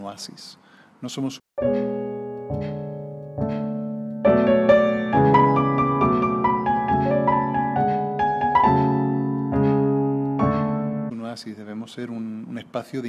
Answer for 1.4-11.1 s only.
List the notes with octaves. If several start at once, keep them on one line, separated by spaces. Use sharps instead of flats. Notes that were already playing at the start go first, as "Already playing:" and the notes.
D5
B2 G#3 C#5
D3 G#3
D3 A3
B2 F#3 A3 D5
C#5
D5
C#3 E3 G#3 G#5
B5
D6
D6
B2 F#3 A3 D6
D6
B5
G#5
C#3 F#3 A3 G#5
C#5
D5
B5
A5
G#5
D3 G#3 F#5
G#5
G#5
B5
C#3 F#3 A3 A5
C#3 G#3
D3 A3 C#6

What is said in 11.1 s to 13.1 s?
un oasis, debemos ser un, espacio de